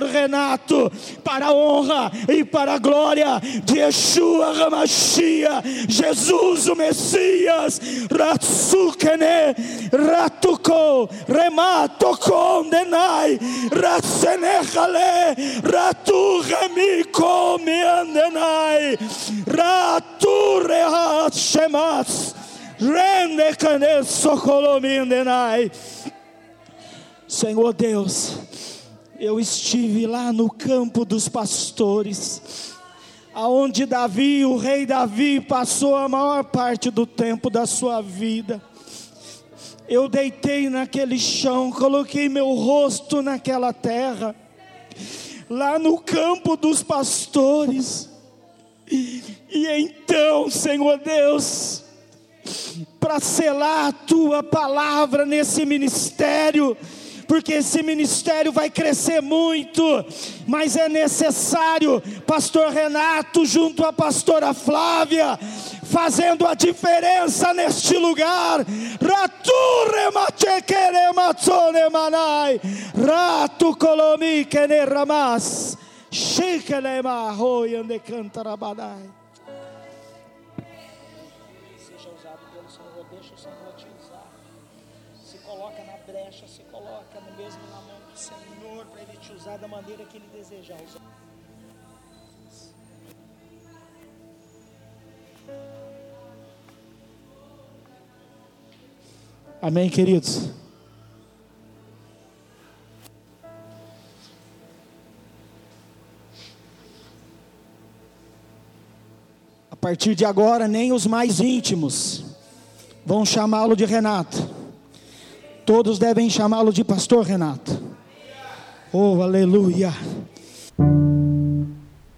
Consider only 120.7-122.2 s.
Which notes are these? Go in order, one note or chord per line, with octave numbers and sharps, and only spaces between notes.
F2 D3 D4